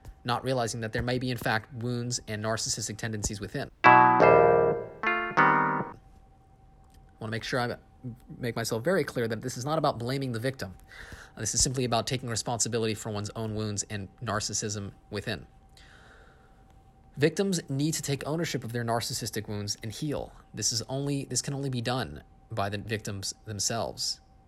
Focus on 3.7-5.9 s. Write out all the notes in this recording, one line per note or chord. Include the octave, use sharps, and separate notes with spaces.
B2 F#3 E4
A#1 D#2 G3 C5
A3 F4
D#3 G3 B3 C4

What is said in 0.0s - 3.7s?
not realizing that there may be in fact wounds and narcissistic tendencies within.